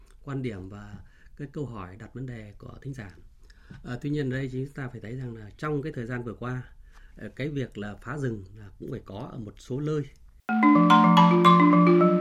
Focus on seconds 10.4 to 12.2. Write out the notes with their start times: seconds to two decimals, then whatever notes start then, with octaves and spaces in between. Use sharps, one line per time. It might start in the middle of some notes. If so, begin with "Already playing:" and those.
10.49 A3
10.63 D4
10.75 F3
10.90 A3 A#5 C6
11.04 F3
11.17 F3 A5 B5
11.31 F4
11.45 F3 C6 D6
11.60 D4
11.73 F3
11.87 F4
12.01 F#3